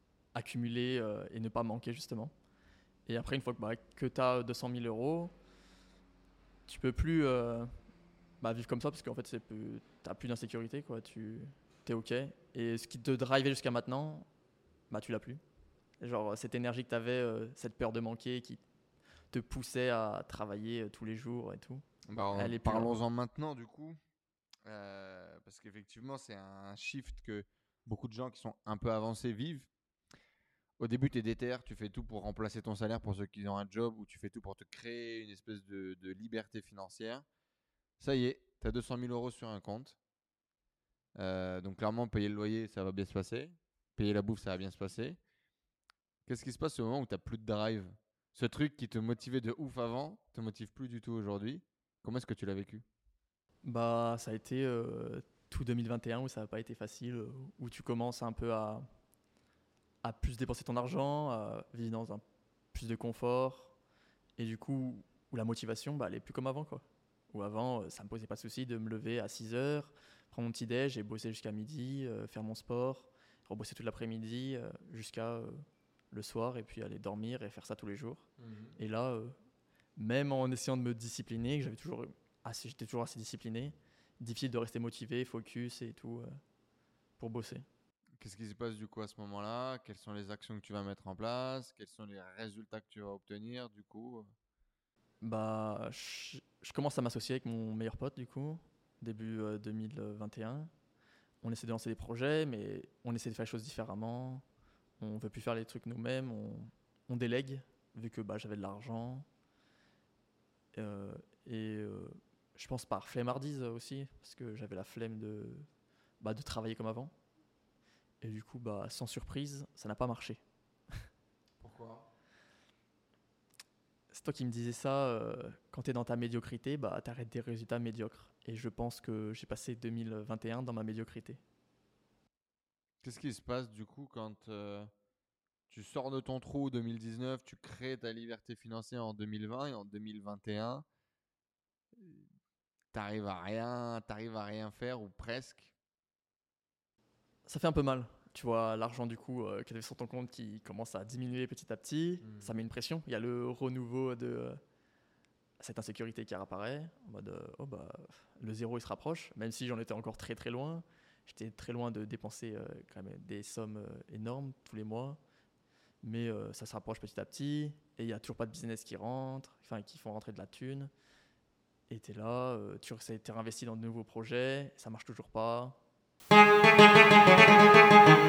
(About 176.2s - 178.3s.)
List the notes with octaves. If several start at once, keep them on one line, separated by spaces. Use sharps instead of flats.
G#3
A3
G#3
A3
G#3
F#3
A3
G#3
G#3
A3
G#3
D#3